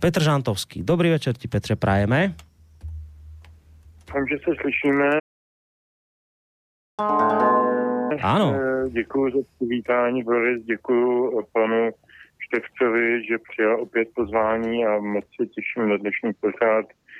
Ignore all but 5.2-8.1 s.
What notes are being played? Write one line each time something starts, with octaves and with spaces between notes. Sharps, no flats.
G#3
D3
A2
G#3
B2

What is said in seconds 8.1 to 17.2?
Ano. Eh, děkuji za přivítání, Boris, děkuji panu Števcovi, že přijal opět pozvání a moc se těším na dnešní pořád.